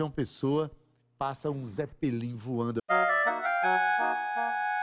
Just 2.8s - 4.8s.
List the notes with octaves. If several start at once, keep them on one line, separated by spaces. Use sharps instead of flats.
F#3 D#5 F5
D5 E5
A#3 D#4 F#4 E5 F#5
F5 G5
F#3 F#5 G#5
A#3 D#4 F#4
A#3